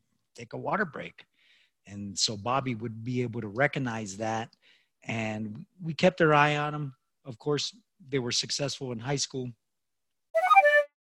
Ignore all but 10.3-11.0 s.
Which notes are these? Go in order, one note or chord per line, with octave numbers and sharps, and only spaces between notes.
E5
F#5
D#6
G5
D5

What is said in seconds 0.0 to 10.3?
take a water break, and so Bobby would be able to recognize that, and we kept our eye on them. Of course, they were successful in high school.